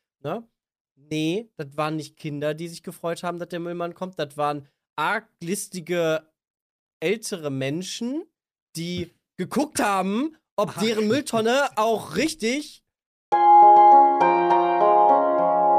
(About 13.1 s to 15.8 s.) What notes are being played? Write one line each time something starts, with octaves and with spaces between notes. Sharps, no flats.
F4 G#5 C6
G#3
G#5 C6
C#4
F3 G5 A#5
F4 G5 A#5
G#3
C#4
F3